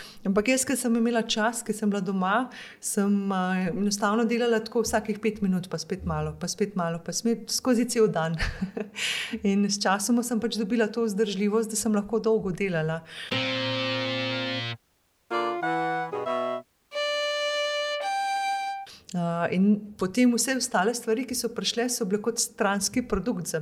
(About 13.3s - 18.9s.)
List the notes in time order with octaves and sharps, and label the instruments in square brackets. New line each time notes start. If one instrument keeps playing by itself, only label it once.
[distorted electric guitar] A#2 [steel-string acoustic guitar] C4
[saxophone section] D3 A#3 D5 [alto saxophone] F4
[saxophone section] E3 [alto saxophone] F#5
[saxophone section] G2 B2 [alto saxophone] G#4
[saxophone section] B2 [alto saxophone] E5
[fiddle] D5
G5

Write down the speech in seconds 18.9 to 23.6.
Uh, in potem vse ostale stvari, ki so prišle, so bile kot stranski produkt za